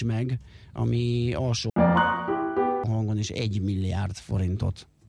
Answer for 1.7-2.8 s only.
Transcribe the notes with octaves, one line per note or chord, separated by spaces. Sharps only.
F2 A#3 D5
A#5 C6 C#6 D#6 F#6
E4 G4
B3 G4